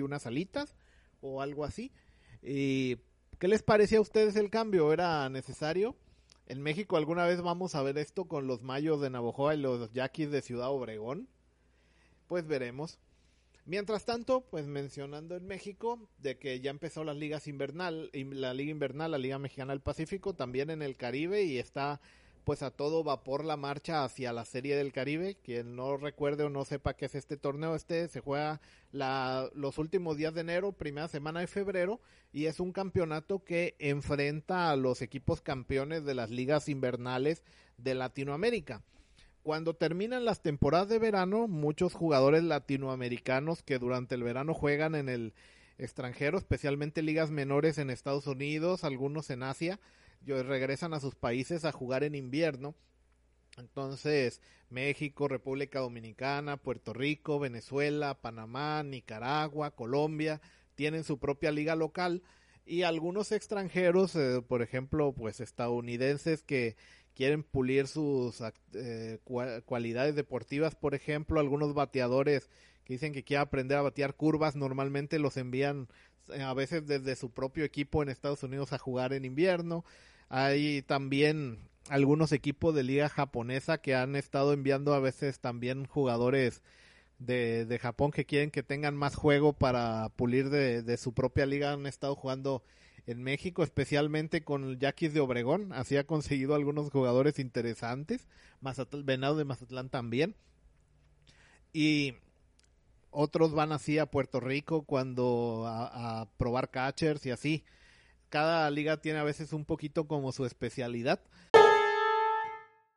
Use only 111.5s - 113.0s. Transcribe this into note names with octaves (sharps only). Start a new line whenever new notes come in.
G#4 A4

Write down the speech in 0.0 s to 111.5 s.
unas alitas o algo así. ¿Y qué les parecía a ustedes el cambio? ¿Era necesario? En México alguna vez vamos a ver esto con los mayos de Navojoa y los yaquis de Ciudad Obregón. Pues veremos. Mientras tanto, pues mencionando en México de que ya empezó las ligas invernal, la liga invernal, la liga mexicana del Pacífico, también en el Caribe y está pues a todo vapor la marcha hacia la Serie del Caribe. Quien no recuerde o no sepa qué es este torneo, este se juega la, los últimos días de enero, primera semana de febrero, y es un campeonato que enfrenta a los equipos campeones de las ligas invernales de Latinoamérica. Cuando terminan las temporadas de verano, muchos jugadores latinoamericanos que durante el verano juegan en el extranjero, especialmente ligas menores en Estados Unidos, algunos en Asia, regresan a sus países a jugar en invierno. Entonces, México, República Dominicana, Puerto Rico, Venezuela, Panamá, Nicaragua, Colombia, tienen su propia liga local y algunos extranjeros, eh, por ejemplo, pues estadounidenses que quieren pulir sus eh, cualidades deportivas, por ejemplo, algunos bateadores que dicen que quieren aprender a batear curvas, normalmente los envían a veces desde su propio equipo en Estados Unidos a jugar en invierno. Hay también algunos equipos de liga japonesa que han estado enviando a veces también jugadores de, de Japón que quieren que tengan más juego para pulir de, de, su propia liga. Han estado jugando en México, especialmente con Yaquis de Obregón. Así ha conseguido algunos jugadores interesantes. Mazatlán, Venado de Mazatlán también. Y otros van así a Puerto Rico cuando a, probar catchers y así. Cada liga tiene a veces un poquito como su especialidad